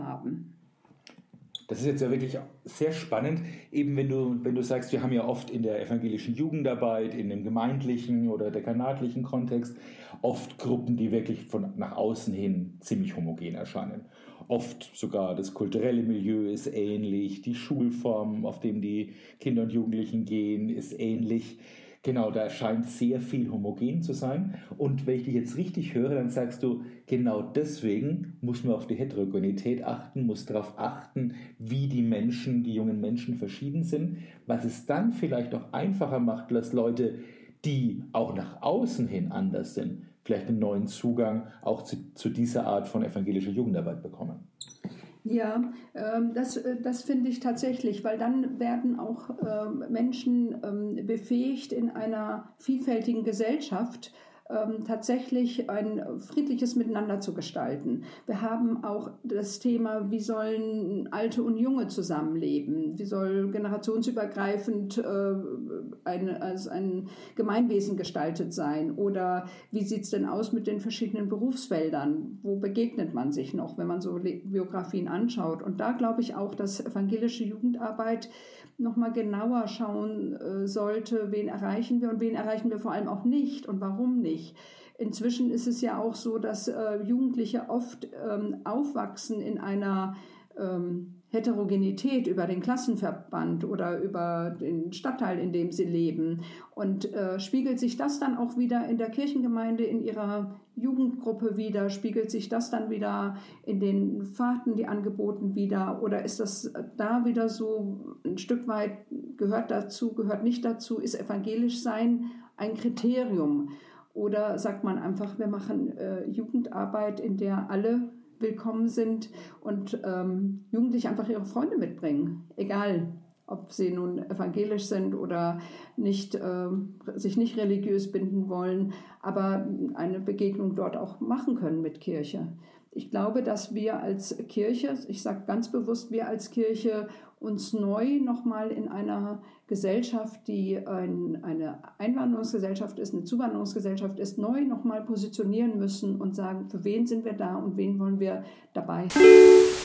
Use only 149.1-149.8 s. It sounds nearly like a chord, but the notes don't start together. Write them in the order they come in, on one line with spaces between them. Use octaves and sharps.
D4 F#4 A4